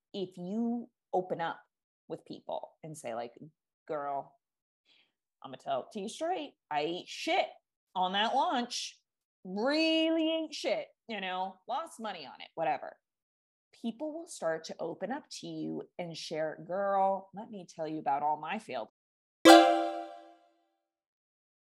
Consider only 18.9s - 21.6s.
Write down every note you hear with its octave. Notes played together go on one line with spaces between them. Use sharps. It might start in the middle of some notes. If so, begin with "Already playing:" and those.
E4 C5 D5 F5 G5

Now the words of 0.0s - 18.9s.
if you open up with people and say, like, girl, I'm gonna tell it to you straight, I ate shit on that launch, really ate shit, you know, lost money on it, whatever people will start to open up to you and share, girl, let me tell you about all my failed